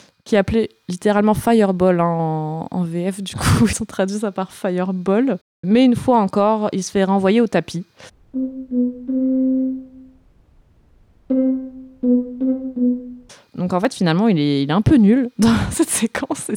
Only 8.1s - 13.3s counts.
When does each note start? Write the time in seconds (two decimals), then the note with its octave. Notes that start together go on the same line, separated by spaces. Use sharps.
8.34 C4
8.71 B3
9.08 C4
11.30 C4
12.03 B3
12.41 C4
12.77 B3